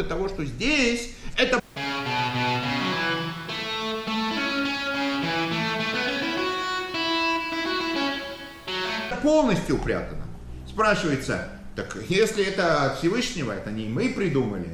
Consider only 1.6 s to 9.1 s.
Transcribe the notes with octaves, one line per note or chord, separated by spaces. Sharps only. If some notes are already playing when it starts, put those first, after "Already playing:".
C#3
B2
B2
C#3
F#3
E3
A3
A3
E4
C#4
C#4
C#3
E3
A3
A3
B3
C#4
E4
F#4
E4
E4
F#4
E4
C#4
F#3
A3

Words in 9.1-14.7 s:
полностью упрятано. Спрашивается, так если это от Всевышнего, это не мы придумали,